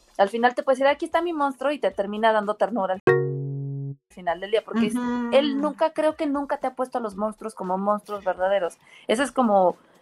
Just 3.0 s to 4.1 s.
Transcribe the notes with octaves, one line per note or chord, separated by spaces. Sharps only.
C#3 F#4 A#4 A#6